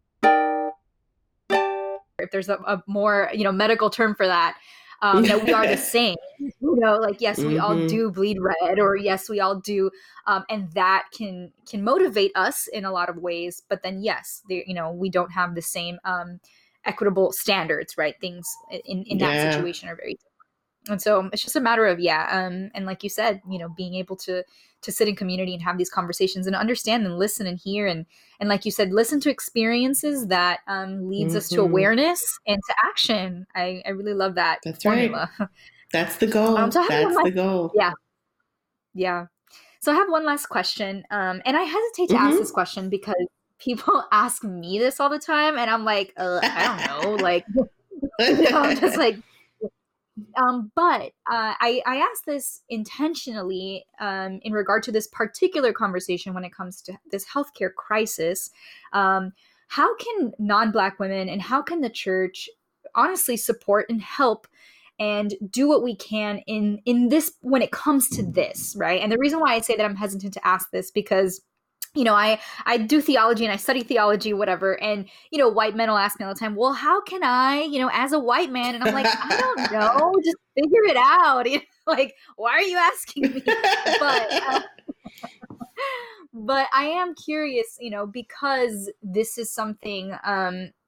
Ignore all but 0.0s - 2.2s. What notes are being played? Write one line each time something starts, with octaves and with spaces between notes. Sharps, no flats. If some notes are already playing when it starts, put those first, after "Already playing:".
D#4 A#4 D5 G5
G4 D5 A5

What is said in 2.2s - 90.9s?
if there's a, a, more, you know, medical term for that, um, that we are the same. You know, like yes, we mm-hmm. all do bleed red, or yes, we all do, um, and that can can motivate us in a lot of ways. But then, yes, you know, we don't have the same um, equitable standards, right? Things in in that yeah. situation are very different and so it's just a matter of yeah um, and like you said you know being able to to sit in community and have these conversations and understand and listen and hear and and like you said listen to experiences that um, leads mm-hmm. us to mm-hmm. awareness and to action i i really love that that's formula. right that's the goal um, so that's the goal yeah yeah so i have one last question um, and i hesitate to mm-hmm. ask this question because people ask me this all the time and i'm like uh, i don't know like you know, i'm just like um, but uh, I, I asked this intentionally um, in regard to this particular conversation when it comes to this healthcare crisis. Um, how can non Black women and how can the church honestly support and help and do what we can in in this when it comes to this right and the reason why i say that i'm hesitant to ask this because you know, I I do theology and I study theology, whatever. And you know, white men will ask me all the time, "Well, how can I, you know, as a white man?" And I'm like, I don't know, just figure it out. you know, like, why are you asking me? but uh, but I am curious, you know, because this is something. Um,